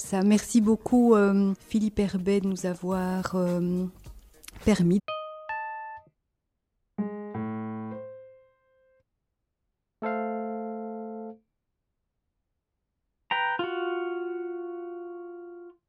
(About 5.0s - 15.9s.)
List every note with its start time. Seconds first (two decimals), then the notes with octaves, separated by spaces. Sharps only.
5.08 D#5
5.49 A5
6.98 G#3
7.34 A2
7.91 C5
10.02 A3 A4 C5 F5
13.31 B4 G5 A#5
13.59 F4 F#4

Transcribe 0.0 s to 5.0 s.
ça. Merci beaucoup Philippe Herbet de nous avoir permis